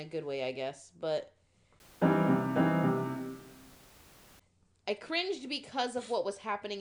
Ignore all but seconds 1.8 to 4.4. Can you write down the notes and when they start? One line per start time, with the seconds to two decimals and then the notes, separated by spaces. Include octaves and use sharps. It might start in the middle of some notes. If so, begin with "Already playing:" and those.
2.01 E3 G3 C4 D#4
2.28 C3
2.56 E3 G3 C4 D#4
2.83 C3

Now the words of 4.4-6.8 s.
I cringed because of what was happening